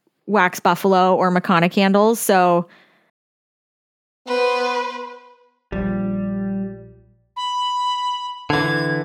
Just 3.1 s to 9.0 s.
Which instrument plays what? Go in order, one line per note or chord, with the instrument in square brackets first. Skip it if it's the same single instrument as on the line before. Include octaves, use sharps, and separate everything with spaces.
[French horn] B3 [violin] B4 C5
[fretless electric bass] A#1 F3 [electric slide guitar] G3
[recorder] B5
[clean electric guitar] D3 E3 [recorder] G#6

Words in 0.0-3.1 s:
wax buffalo or Makana candles. So